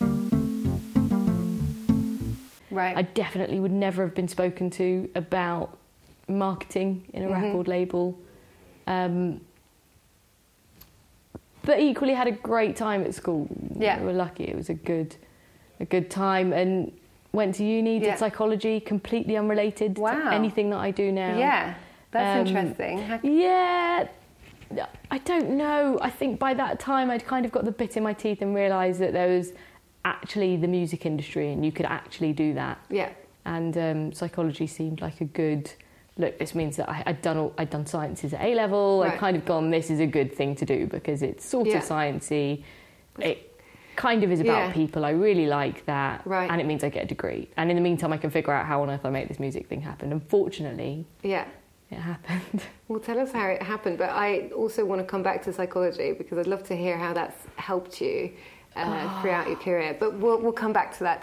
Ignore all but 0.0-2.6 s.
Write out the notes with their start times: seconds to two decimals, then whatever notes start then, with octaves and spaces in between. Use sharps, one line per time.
0.01 D2 D3 G3 A#3
0.32 F1 D#2 D3 A3 C4
0.65 G1 F2 C3
0.95 A1 G2 D3 A3 C4
1.10 G3 A#3
1.26 A#1 A2 F3 A3
1.57 F1 D#2 D3
1.89 A1 G2 D3 A3 C4
2.20 A#1 A2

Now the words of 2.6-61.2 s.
Right. I definitely would never have been spoken to about marketing in a mm-hmm. record label. Um, but equally had a great time at school. Yeah, we were lucky. It was a good, a good time, and went to uni. Did yeah. psychology, completely unrelated wow. to anything that I do now. Yeah, that's um, interesting. Yeah. I don't know. I think by that time I'd kind of got the bit in my teeth and realised that there was actually the music industry and you could actually do that. Yeah. And um, psychology seemed like a good look, this means that I, had done all, I'd done sciences at A level. Right. I'd kind of gone, this is a good thing to do because it's sort yeah. of sciencey. It kind of is about yeah. people. I really like that, right. and it means I get a degree. And in the meantime, I can figure out how on earth I make this music thing happen. Unfortunately, yeah, it happened. Well, tell us how it happened. But I also want to come back to psychology because I'd love to hear how that's helped you. Uh, oh. Throughout your career, but we'll, we'll come back to that.